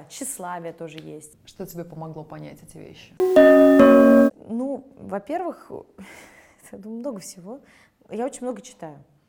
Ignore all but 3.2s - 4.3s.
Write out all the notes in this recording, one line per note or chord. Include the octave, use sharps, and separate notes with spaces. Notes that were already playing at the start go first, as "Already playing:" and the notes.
Already playing: F#4
C#4 D#5
A#3 C#5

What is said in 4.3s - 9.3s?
Ну, во-первых, много всего. Я очень много читаю.